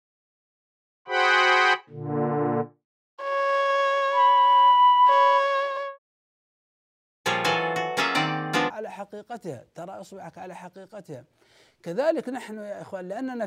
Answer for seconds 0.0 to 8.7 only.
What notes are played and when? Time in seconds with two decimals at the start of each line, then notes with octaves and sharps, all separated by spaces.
1.08 F#4 G#4 C5 F#5 G5 B5
1.90 A#2 D3
3.24 C#5
4.13 B5
5.09 C#5
7.26 A#2 F3 G3 F4 G#4 C#5
7.44 E3 F#3 F4 F#4 A4 G#5
7.76 F#4
7.97 F#3 A#3 C#4 F4 G#4 E5
8.15 D#3 C4 D5 F#5
8.53 F3 G#3 B3 D4 F4